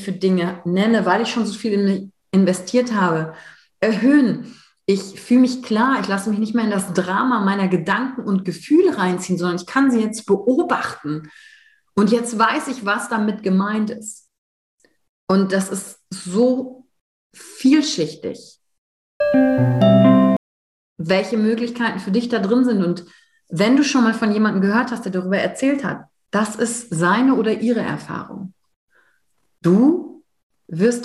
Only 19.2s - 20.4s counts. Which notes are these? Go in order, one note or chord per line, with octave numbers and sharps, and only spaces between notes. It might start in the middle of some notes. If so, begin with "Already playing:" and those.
Already playing: D5
C4
B2
G3 E5
C4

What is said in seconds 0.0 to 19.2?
für Dinge nenne, weil ich schon so viel investiert habe, erhöhen. Ich fühle mich klar, ich lasse mich nicht mehr in das Drama meiner Gedanken und Gefühle reinziehen, sondern ich kann sie jetzt beobachten. Und jetzt weiß ich, was damit gemeint ist. Und das ist so vielschichtig,